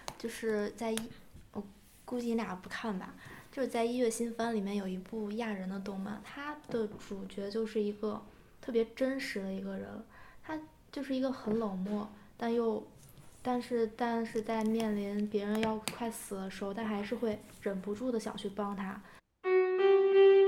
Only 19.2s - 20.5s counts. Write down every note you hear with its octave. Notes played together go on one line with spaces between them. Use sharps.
F#4
G4
G4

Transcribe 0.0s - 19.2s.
就是在一，我估计你俩不看吧，就是在《一月新番》里面有一部亚人的动漫，它的主角就是一个特别真实的一个人，他就是一个很冷漠，但又，但是但是在面临别人要快死的时候，他还是会忍不住的想去帮他，